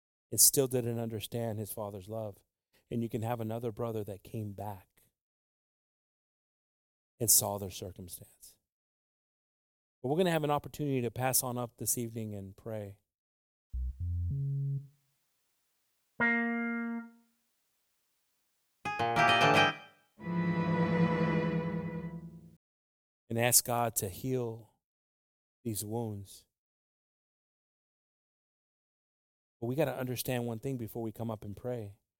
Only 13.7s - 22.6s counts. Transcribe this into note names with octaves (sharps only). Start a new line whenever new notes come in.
B1
F2
C#3
A#3
G#4
A#2
A#3 E4 G4 G#4
D5 D#5 A#5
A2 D3 E3 G5 A5
G3 E4 G#4 D#5 G5
D2 G#2 E3 F3 B4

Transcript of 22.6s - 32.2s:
and ask God to heal these wounds. But we got to understand one thing before we come up and pray